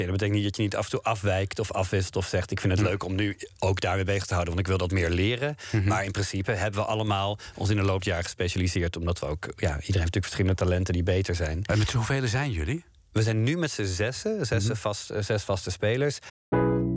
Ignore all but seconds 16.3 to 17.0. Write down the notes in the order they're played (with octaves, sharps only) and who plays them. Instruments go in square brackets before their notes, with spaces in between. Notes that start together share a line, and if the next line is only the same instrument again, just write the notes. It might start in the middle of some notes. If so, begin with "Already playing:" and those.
[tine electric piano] B1 B2 F#3 C#4 E4 [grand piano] G#4 B4